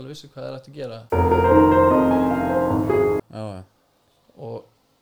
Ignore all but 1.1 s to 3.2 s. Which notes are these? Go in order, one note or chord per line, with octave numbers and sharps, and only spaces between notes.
F1 A#4
A#4
C5
D#3 A#4
C5
F2 D#5
G#5
C3 F5
C5
G#1
G#4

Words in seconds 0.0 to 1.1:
alveg vissu hvað þeir ætti að gera.